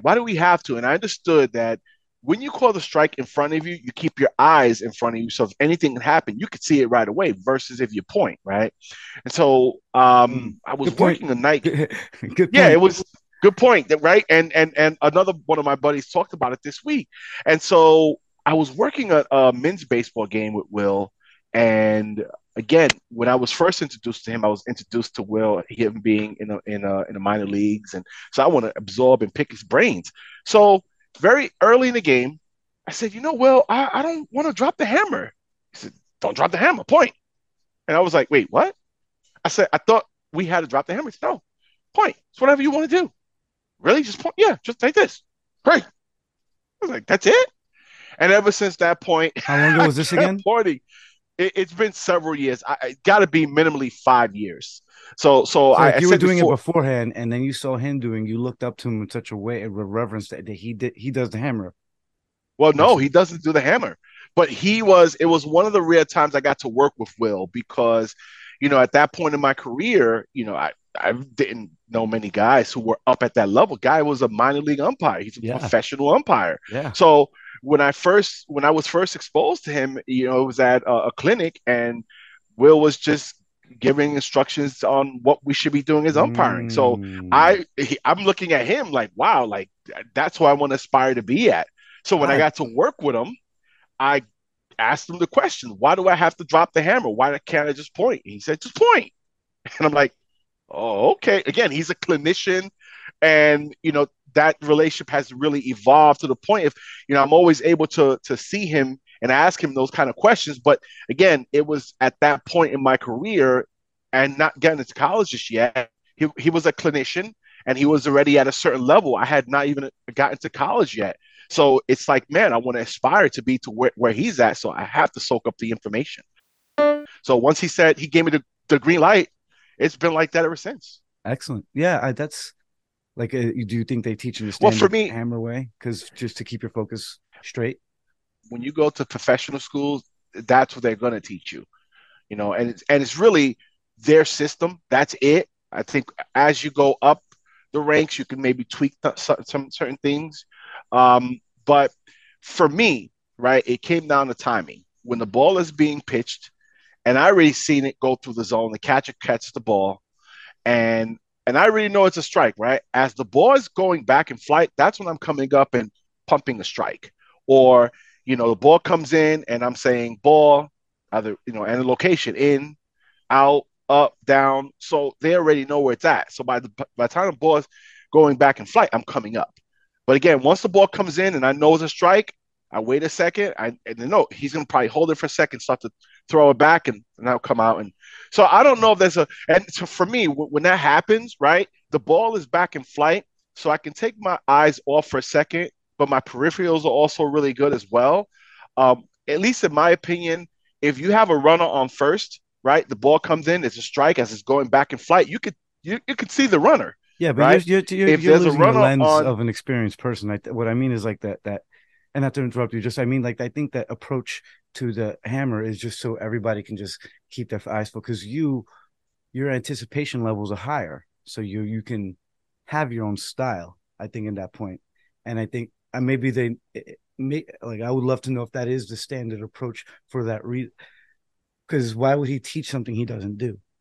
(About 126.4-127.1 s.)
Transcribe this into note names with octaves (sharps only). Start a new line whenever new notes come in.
D4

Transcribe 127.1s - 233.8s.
So once he said he gave me the, the green light, it's been like that ever since. Excellent. Yeah, I, that's like, uh, do you think they teach you the standard well, for me, hammer way? Because just to keep your focus straight. When you go to professional schools, that's what they're going to teach you, you know, and it's, and it's really their system. That's it. I think as you go up the ranks, you can maybe tweak th- some certain things. Um, but for me, right, it came down to timing. When the ball is being pitched, and I already seen it go through the zone, the catcher catches the ball, and and I really know it's a strike, right? As the ball is going back in flight, that's when I'm coming up and pumping a strike. Or, you know, the ball comes in and I'm saying ball, either, you know, and the location in, out, up, down. So they already know where it's at. So by the by the time the ball is going back in flight, I'm coming up. But again, once the ball comes in and I know it's a strike, I wait a second. I and then no, he's gonna probably hold it for a second, start to throw it back, and, and that'll come out. And so I don't know if there's a and so for me when that happens, right, the ball is back in flight, so I can take my eyes off for a second, but my peripherals are also really good as well. Um, at least in my opinion, if you have a runner on first, right, the ball comes in, it's a strike as it's going back in flight. You could you, you could see the runner. Yeah, but right? you're, you're, you're, if you're losing the lens on, of an experienced person. I, what I mean is like that that and not to interrupt you, just I mean, like I think that approach to the hammer is just so everybody can just keep their eyes full because you, your anticipation levels are higher, so you you can have your own style. I think in that point, and I think and maybe they like I would love to know if that is the standard approach for that re because why would he teach something he doesn't do?